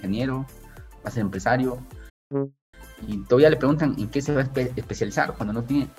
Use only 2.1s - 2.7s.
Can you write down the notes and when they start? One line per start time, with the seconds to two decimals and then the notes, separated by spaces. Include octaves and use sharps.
2.33 C#3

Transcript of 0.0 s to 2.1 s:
ingeniero? ¿Vas a ser empresario?